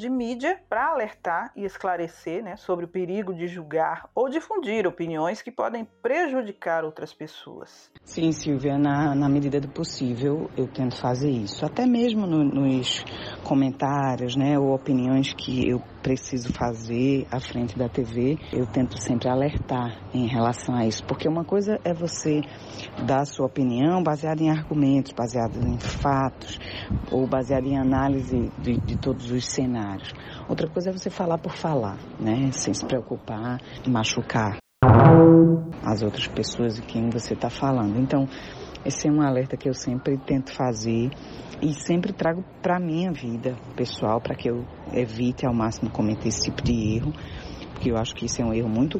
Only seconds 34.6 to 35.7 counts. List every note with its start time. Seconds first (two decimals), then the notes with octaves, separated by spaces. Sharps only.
34.83 C3
34.88 A2
34.94 A#2
34.99 C#3
35.05 E3